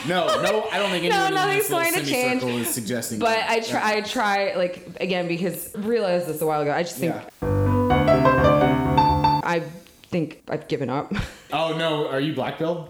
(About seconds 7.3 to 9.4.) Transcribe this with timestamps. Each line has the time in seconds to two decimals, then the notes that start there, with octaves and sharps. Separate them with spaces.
7.42 G1
7.66 B3
7.90 D2 F#5
8.08 E5
8.13 C3
8.25 C5
8.38 D2
8.44 D5
8.61 C3 F#5
8.85 D2
8.97 A5
9.09 D2
9.24 A5